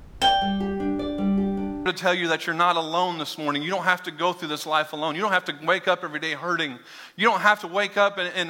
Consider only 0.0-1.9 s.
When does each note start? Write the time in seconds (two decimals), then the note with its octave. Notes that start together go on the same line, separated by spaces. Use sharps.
0.22 D5 G5
0.41 G3
0.60 G4
0.80 D4
0.99 D5
1.18 G3
1.37 G4
1.57 D4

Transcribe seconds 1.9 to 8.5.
to tell you that you're not alone this morning. You don't have to go through this life alone. You don't have to wake up every day hurting. You don't have to wake up and, and